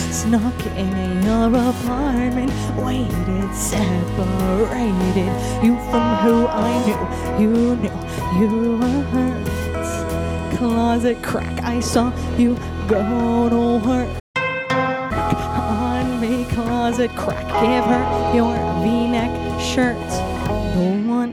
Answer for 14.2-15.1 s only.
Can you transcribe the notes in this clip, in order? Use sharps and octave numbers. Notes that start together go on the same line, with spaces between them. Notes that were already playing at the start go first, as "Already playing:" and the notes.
C5
C4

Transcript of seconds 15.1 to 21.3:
on me closet crack. Give her your V-neck shirt, the one